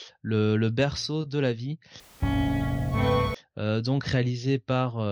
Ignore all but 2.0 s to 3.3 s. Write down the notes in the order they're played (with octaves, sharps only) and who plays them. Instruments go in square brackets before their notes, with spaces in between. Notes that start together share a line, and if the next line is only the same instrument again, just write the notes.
[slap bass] F1 A#1 D#2 [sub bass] G#2 [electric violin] C#4
[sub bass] G2 [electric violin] A3 C4 [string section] B4 C#6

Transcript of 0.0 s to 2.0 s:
le, le berceau de la vie,